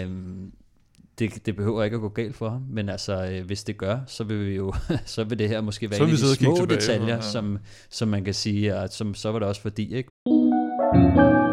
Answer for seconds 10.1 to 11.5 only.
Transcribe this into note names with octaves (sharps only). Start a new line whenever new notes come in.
B3 D#4
F#5
C#5 E5 F5 A5
E2 G2 B2 F3 C#4
B3 D#4 C#5 G#5 D6 G6